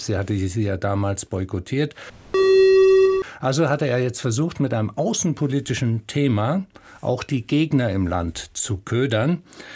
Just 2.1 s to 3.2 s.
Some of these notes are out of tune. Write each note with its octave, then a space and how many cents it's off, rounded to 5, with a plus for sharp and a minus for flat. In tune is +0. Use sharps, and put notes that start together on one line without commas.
G4 -45